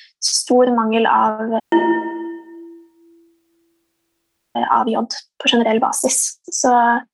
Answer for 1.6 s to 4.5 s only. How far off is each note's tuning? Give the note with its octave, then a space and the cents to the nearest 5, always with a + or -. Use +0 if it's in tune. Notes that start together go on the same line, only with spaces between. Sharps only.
E4 +25